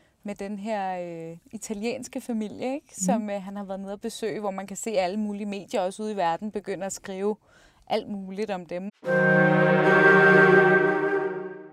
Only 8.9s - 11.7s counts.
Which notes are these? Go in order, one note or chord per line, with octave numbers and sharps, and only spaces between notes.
D#3 F#3 C5
G4